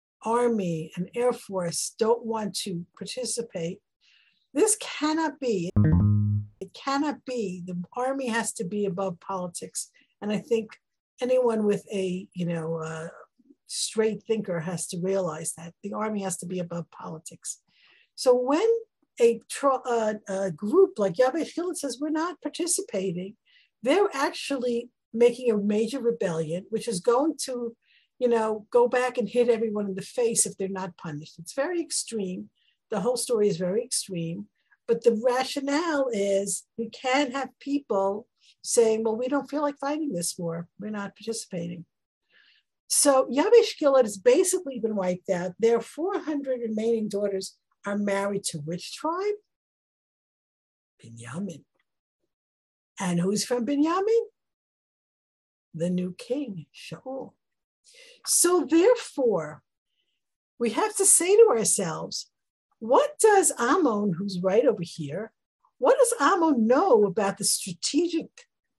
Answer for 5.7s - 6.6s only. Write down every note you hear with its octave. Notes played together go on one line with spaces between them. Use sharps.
G#2
D#3
F2
G#2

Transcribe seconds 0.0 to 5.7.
army and air force don't want to participate. This cannot be.